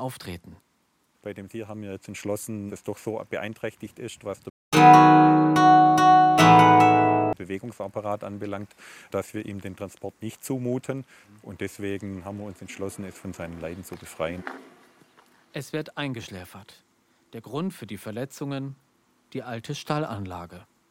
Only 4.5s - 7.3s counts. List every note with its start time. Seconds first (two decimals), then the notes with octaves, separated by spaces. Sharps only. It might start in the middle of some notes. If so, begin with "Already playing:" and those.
4.73 D#3 F#3 B3 G#4
4.93 F#4
5.56 F#4
5.98 F#4
6.38 A2 E3 G#3 B3 D#4 E5
6.59 F#5
6.80 E5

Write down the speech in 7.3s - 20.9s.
Bewegungsapparat anbelangt, dass wir ihm den Transport nicht zumuten. Und deswegen haben wir uns entschlossen, es von seinen Leiden zu befreien. Es wird eingeschläfert. Der Grund für die Verletzungen, die alte Stallanlage.